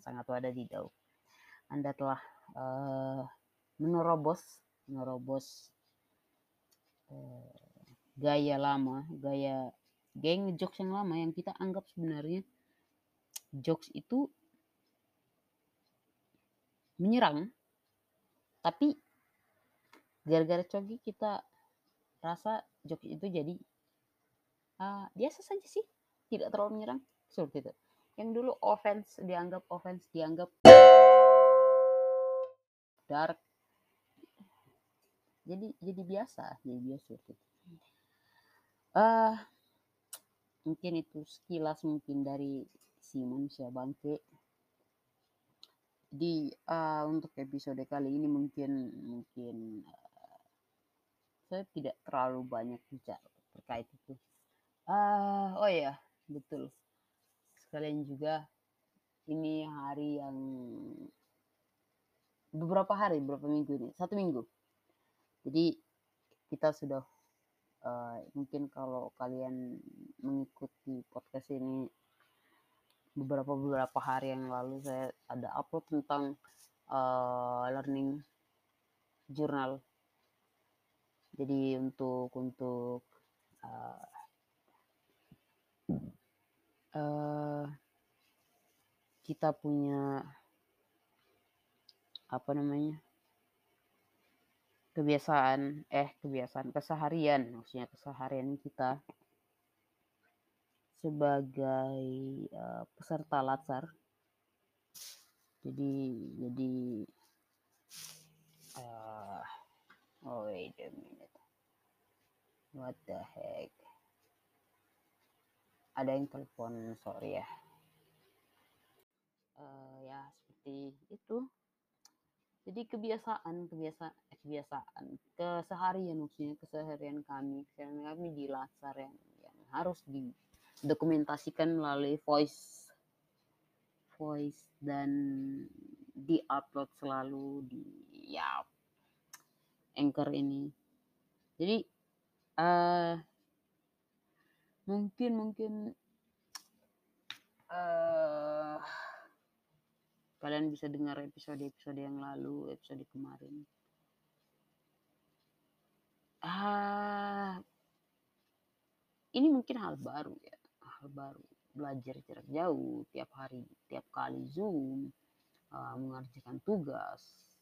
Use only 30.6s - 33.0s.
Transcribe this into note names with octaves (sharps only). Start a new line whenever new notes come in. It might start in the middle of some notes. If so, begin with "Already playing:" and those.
C5 E5 F#5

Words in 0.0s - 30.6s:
sangat di daun anda telah uh, menerobos menerobos uh, gaya lama gaya geng jokes yang lama yang kita anggap sebenarnya jokes itu menyerang tapi gara-gara cogi kita rasa jokes itu jadi uh, biasa saja sih tidak terlalu menyerang seperti itu. Yang dulu offense dianggap offense dianggap